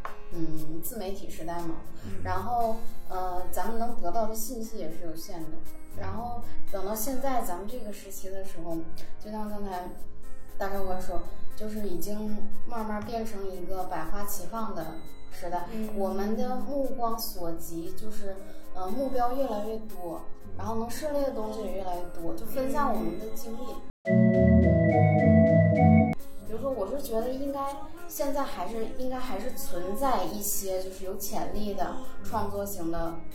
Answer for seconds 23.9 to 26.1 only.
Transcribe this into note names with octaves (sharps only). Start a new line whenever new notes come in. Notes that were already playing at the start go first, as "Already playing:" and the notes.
B2 F#3 A3 E5
E2 B2 F#3 A3
A2 E3 G#3 E5
G#2 D#3 G#3 F#5
F#2 E3 A3 E5
G#2 E3 G#3
F#2 E3 A3 F#5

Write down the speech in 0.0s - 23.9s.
嗯，自媒体时代嘛。然后，呃，咱们能得到的信息也是有限的。然后等到现在咱们这个时期的时候，就像刚才大帅哥说，就是已经慢慢变成一个百花齐放的时代。我们的目光所及，就是呃，目标越来越多。然后能涉猎的东西也越来越多，就分散我们的精力。